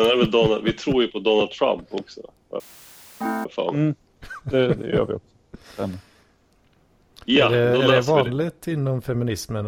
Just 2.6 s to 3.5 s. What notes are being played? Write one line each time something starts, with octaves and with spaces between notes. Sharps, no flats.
A3 C4 E4 G5